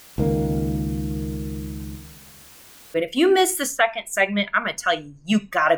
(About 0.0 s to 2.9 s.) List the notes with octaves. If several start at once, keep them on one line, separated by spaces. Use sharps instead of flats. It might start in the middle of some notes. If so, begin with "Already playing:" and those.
C#2 D#3 A#3